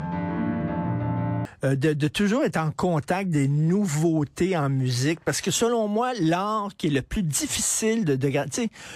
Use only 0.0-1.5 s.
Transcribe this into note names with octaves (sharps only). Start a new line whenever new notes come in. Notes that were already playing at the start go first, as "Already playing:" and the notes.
Already playing: F2 D#3
G2 D4
A2
G2 A#3
G2
D#3
F2
G2 A#2
F2
C4
G2